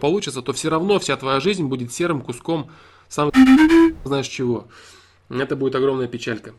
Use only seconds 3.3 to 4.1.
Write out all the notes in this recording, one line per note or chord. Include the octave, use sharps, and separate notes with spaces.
C4
C4
D#4
E4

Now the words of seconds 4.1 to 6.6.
знаешь чего. Это будет огромная печалька.